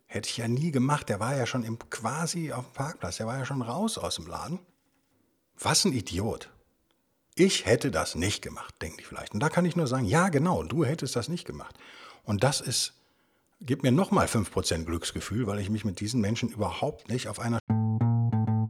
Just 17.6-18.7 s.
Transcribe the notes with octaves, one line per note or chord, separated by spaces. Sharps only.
A2
A#2
A2
A2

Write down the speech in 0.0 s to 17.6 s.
hätte ich ja nie gemacht, der war ja schon im, quasi auf dem Parkplatz, der war ja schon raus aus dem Laden. Was ein Idiot. Ich hätte das nicht gemacht, denken die vielleicht. Und da kann ich nur sagen, ja genau, du hättest das nicht gemacht. Und das ist gibt mir nochmal 5% Glücksgefühl, weil ich mich mit diesen Menschen überhaupt nicht auf einer